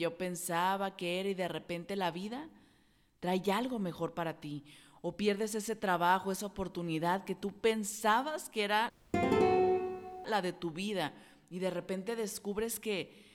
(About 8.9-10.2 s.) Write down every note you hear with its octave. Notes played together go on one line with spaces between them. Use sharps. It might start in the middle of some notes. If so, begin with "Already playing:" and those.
F4
C4
A4
F#4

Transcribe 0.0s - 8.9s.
yo pensaba que era y de repente la vida trae algo mejor para ti. O pierdes ese trabajo, esa oportunidad que tú pensabas que era